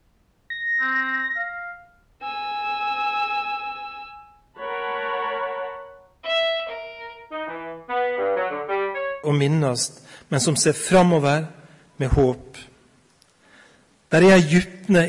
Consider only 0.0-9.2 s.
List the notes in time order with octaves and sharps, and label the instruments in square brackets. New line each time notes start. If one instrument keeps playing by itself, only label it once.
[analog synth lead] A#6
[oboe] C4
F5
[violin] G#5 E6
[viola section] A#4 C#5 F#5 A5 B5
[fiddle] E5
A#4
[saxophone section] D#4
E3
B3
G2
F#3
D3
G3
C#5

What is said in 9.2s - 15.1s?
og minnes, men som ser framover med håp. Der er dypne